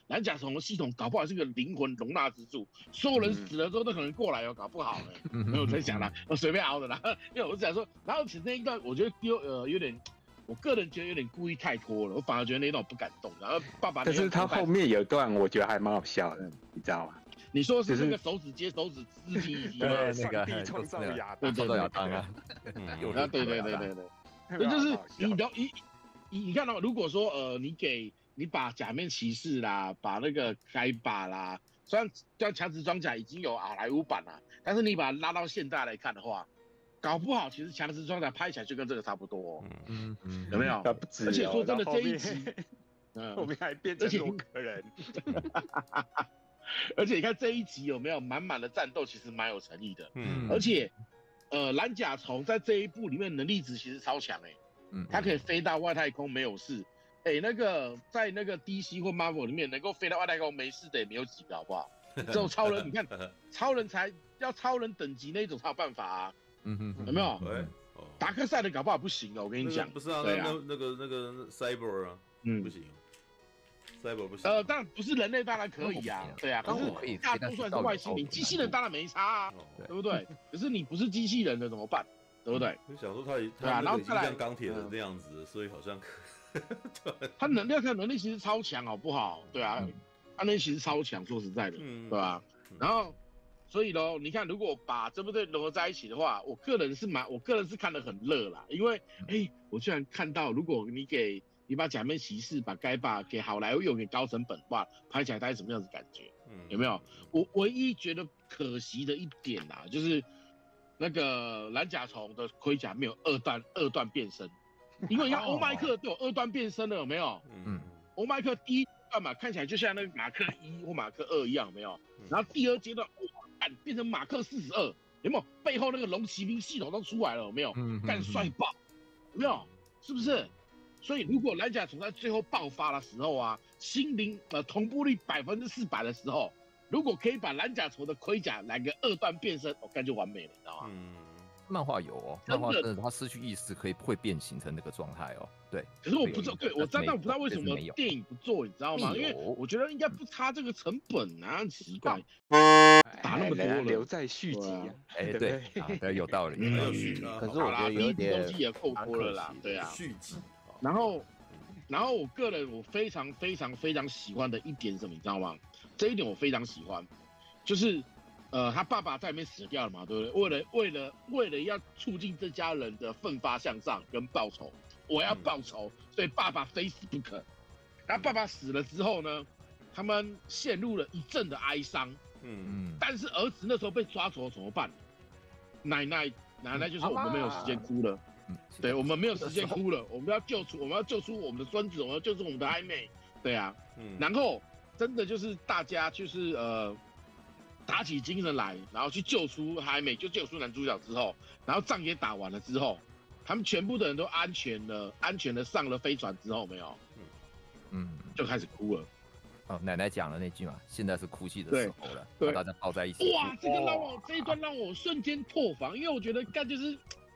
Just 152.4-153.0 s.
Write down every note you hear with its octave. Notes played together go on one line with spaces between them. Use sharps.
D#3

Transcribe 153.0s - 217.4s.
打那么多了，留在续集啊。哎，对，对，有道理，有续集。可是我觉得有点东西也够多了啦，对啊，续集，然后。然后我个人我非常非常非常喜欢的一点是什么，你知道吗？这一点我非常喜欢，就是，呃，他爸爸在里面死掉了嘛，对不对？为了为了为了要促进这家人的奋发向上跟报仇，我要报仇，所以爸爸非死不可。他爸爸死了之后呢，他们陷入了一阵的哀伤。嗯嗯。但是儿子那时候被抓走了怎么办？奶奶奶奶就说：“我们没有时间哭了。嗯”对，我们没有时间哭了， 我们要救出我们要救出我们的孙子，我们要救出我们的暧昧。对啊。嗯。然后真的就是大家就是呃。打起精神来，然后去救出还没就救出男主角之后，然后仗也打完了之后，他们全部的人都安全了，安全的上了飞船之后，没有，嗯嗯，就开始哭了。哦，奶奶讲了那句嘛，现在是哭泣的时候了，把大家抱在一起。哇，这个让我这一段让我瞬间破防，因为我觉得干就是，